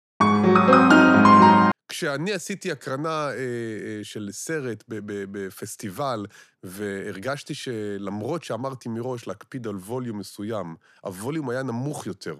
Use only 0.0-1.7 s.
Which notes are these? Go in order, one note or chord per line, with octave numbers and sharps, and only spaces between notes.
G#2 C#6
F#3
D#6
C4 D#6
D#4 F6
G#2
C6
F#3
A#5